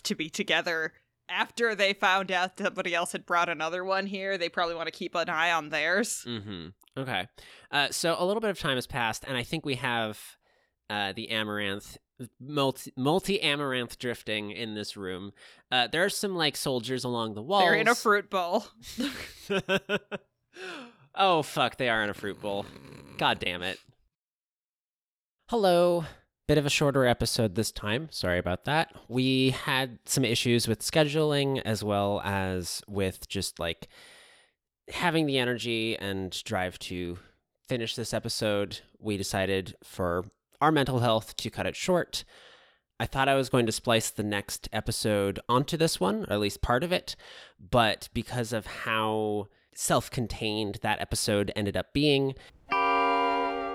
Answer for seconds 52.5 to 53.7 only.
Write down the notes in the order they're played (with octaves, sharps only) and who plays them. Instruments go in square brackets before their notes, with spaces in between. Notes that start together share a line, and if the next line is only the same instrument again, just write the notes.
[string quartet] C#4 A#4 F5 [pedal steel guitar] G4 [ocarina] B5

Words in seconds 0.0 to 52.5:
to be together. After they found out somebody else had brought another one here, they probably want to keep an eye on theirs. Mm-hmm. Okay. Uh, so a little bit of time has passed, and I think we have uh, the amaranth multi multi amaranth drifting in this room. Uh, there are some like soldiers along the walls. They're in a fruit bowl. oh fuck! They are in a fruit bowl. God damn it. Hello. Bit of a shorter episode this time. Sorry about that. We had some issues with scheduling as well as with just like having the energy and drive to finish this episode. We decided for our mental health to cut it short. I thought I was going to splice the next episode onto this one, or at least part of it, but because of how self contained that episode ended up being,